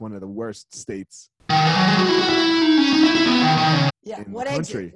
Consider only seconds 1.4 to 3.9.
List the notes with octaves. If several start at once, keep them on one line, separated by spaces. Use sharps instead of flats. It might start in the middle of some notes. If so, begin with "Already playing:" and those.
D#3
E3
F#3
G#3
F#4
E4
F#4
E4
D#4
C#4
D#4
E4
E4
B3
D#3
D#3
C#3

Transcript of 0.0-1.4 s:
one of the worst states.